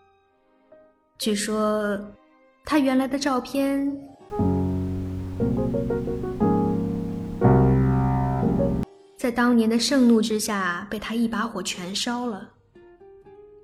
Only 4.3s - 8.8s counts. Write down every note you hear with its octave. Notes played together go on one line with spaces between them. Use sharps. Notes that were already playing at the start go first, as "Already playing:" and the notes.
Already playing: G#4
F#2 C#3 F#3
C2 A#2 F#3 C4 F#4 A#4
G#4 C5
A#4 C#5
F#4 A#4
F#4 A#4
F#4
G#2 F3 A#3 C#4 G#4
C2 C3 F#3 F#4 A#4
C2 A#2 F3 G#3 C#4 F#4 A#4
A#4 C#5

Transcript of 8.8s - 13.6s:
在当年的盛怒之下，被他一把火全烧了。